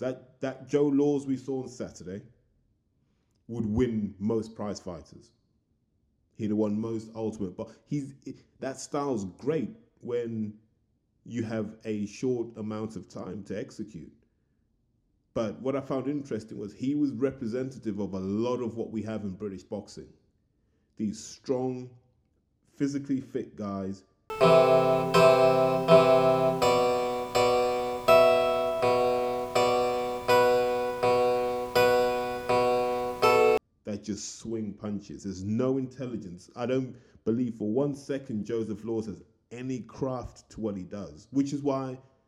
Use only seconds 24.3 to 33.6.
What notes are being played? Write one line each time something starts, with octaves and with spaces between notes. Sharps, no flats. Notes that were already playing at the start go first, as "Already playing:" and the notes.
Already playing: A4
C3 E3
C3 E3 C5
C3 E3
B2 D5
B2 D5
B2 E5
B2
B2 D5
B2 B4
B2
B2 B4
B2
B2 A4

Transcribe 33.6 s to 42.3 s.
that just swing punches. There's no intelligence. I don't believe for one second Joseph Laws has any craft to what he does, which is why